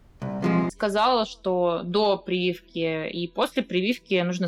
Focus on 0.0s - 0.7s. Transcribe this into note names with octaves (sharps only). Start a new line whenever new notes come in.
C2
C3 F3 G#3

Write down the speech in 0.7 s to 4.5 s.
сказала, что до прививки и после прививки нужно